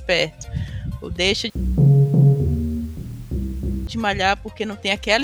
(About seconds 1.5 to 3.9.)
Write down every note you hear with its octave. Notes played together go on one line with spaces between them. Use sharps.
B1
C#3
C#3
D#2
D#1
C2
C2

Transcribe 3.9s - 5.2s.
de malhar porque não tem aquela